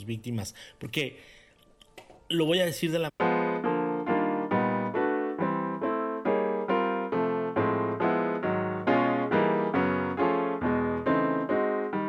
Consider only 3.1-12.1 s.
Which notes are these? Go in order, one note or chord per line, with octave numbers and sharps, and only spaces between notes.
F3 G#3 B3
D3 F3 A#3
D#3 G3 A#3 D4 F4
A#2 G3 B3 D#4
A3 D4 F#4 B4
E3 G3 C4
A3 C4 E4
G3 A#3 D#4 G#4 C#5
G3 C4 F4 A#4
C3 F3 A3
A2 F3 G#3 C4
F3 G#3 B3 E4
G#2 D#3 F#3
B2 G#3 C#4 F4 G#4
E3 G3 A#3 D#4 G#4
F#2 C#3 F#3 B3
F3 A3 C#4 F4 G#4
E2 B2 G#3
C#3 E3 A3 C4 D#4
G#3 C4 D#4 F#4
D#3 G3